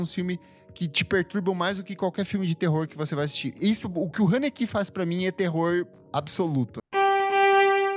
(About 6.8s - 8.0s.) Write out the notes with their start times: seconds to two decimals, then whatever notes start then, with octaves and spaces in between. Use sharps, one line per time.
6.94 G4
7.31 G4